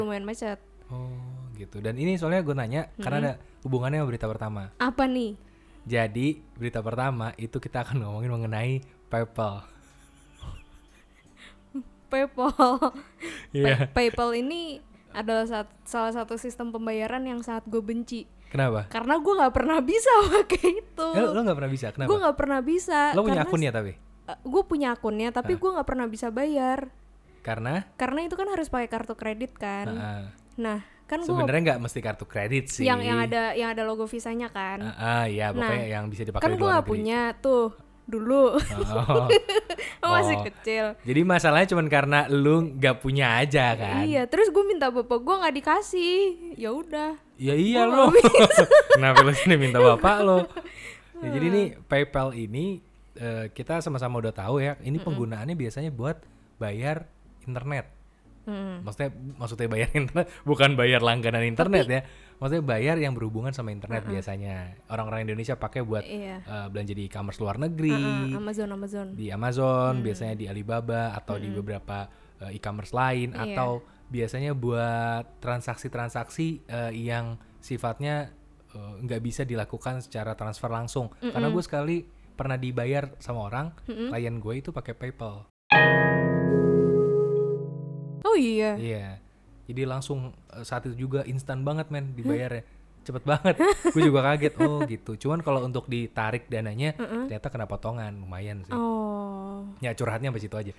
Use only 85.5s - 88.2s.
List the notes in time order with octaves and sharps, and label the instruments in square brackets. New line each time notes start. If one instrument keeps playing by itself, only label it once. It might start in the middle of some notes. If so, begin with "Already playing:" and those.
[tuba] F2 [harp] C#3 E3 A#4 [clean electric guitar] D#5 G#5
[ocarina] G#4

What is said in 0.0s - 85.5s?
lumayan macet. Oh, gitu. Dan ini soalnya gue nanya karena ada hubungannya sama berita pertama. Apa nih? Jadi, berita pertama itu kita akan ngomongin mengenai PayPal. PayPal. Iya. Pa- PayPal ini adalah sat- salah satu sistem pembayaran yang sangat gue benci. Kenapa? Karena gue nggak pernah bisa pakai itu. Eh, lo nggak pernah bisa. Kenapa? Gue nggak pernah bisa. Lo punya akunnya tapi? gue punya akunnya, tapi gue nggak pernah bisa bayar. Karena Karena itu kan harus pakai kartu kredit kan. ah, Nah, kan gue sebenarnya nggak mesti kartu kredit sih. yang yang ada yang ada logo visanya kan. Ah, ah, iya, pokoknya yang bisa dipakai kan gue nggak punya tuh dulu. Oh. Oh, masih Oh. kecil. Jadi masalahnya cuma karena lu nggak punya aja kan? Iya, terus gue minta bapak gue nggak dikasih. Ya udah. Ya iya lo. Kenapa lo sini minta bapak lo? Ya, jadi nih PayPal ini eh, kita sama-sama udah tahu ya. Ini penggunaannya biasanya buat bayar internet. Hmm. Maksudnya maksudnya bayar internet bukan bayar langganan internet ya. Maksudnya bayar yang berhubungan sama internet biasanya. Orang-orang Indonesia pakai buat Iya. eh, belanja di e-commerce luar negeri, Ah, Amazon Amazon. di Amazon, biasanya di Alibaba atau di beberapa eh, e-commerce lain Iya. atau biasanya buat transaksi-transaksi eh, yang sifatnya nggak bisa dilakukan secara transfer langsung. Karena gue sekali pernah dibayar sama orang, klien gue itu pakai PayPal.